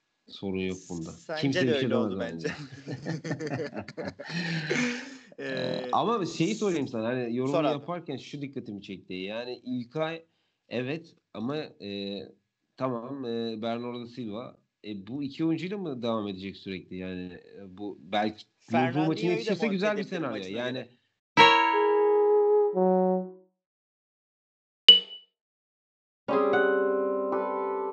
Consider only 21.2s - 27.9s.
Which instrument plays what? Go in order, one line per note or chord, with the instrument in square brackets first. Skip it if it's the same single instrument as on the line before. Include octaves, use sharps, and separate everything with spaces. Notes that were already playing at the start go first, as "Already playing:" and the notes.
[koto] E4 A#4 C#5
[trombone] G#4
F#3
[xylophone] F#7
[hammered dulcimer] G3 C4 [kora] C#4 G4 G#4
[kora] F#5
[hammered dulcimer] G4 A4 B4